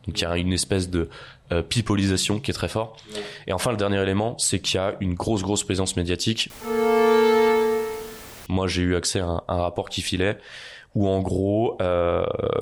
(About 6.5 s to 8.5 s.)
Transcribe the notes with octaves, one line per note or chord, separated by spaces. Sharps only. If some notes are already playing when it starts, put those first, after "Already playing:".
A#3 A4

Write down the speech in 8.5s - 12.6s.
Moi, j'ai eu accès à un, un rapport qui filait où, en gros,